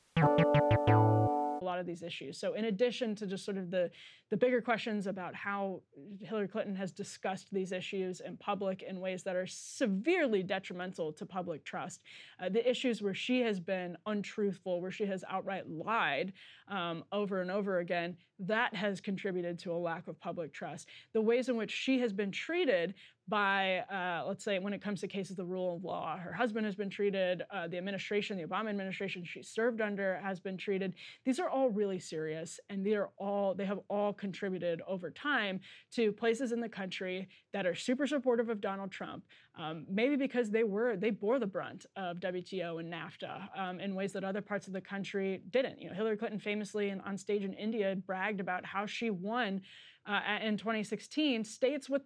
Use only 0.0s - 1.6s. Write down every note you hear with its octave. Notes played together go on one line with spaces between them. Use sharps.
E3
D3 B3 D4 A4 D5
E3
D3
A2
A2 B3 D4 A4 D5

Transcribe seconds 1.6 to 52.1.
a lot of these issues. So, in addition to just sort of the the bigger questions about how Hillary Clinton has discussed these issues in public in ways that are severely detrimental to public trust, uh, the issues where she has been untruthful, where she has outright lied um, over and over again, that has contributed to a lack of public trust. The ways in which she has been treated by, uh, let's say, when it comes to cases of the rule of law. Her husband has been treated, uh, the administration, the Obama administration she served under has been treated. These are all really serious, and they are all they have all contributed over time to places in the country that are super supportive of Donald Trump. Um, maybe because they were they bore the brunt of WTO and NAFTA um, in ways that other parts of the country didn't. You know, Hillary Clinton famously and on stage in India bragged about how she won uh, in 2016 states with